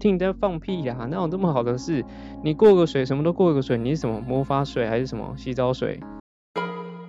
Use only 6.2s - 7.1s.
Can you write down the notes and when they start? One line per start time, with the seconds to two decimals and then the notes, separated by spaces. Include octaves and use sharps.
6.56 F3 G#4 A#4 B5